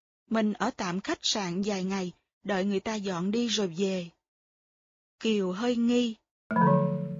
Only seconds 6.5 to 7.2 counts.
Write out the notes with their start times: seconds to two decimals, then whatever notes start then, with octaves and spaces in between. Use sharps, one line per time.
6.51 A3
6.56 F3
6.61 D3
6.67 F#3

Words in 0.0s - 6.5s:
Mình ở tạm khách sạn vài ngày, đợi người ta dọn đi rồi về. Kiều hơi nghi.